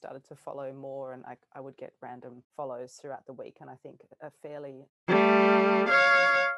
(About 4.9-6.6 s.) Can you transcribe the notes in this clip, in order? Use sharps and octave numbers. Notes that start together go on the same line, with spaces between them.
G3 A3
C#5 F5